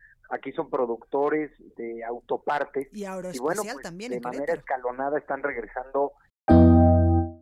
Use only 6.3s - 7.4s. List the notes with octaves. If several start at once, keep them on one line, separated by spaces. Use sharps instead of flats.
F2 B3 E4 D#5 G5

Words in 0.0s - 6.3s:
Aquí son productores de autopartes y, ahora y bueno, pues, también de manera Querétaro. escalonada están regresando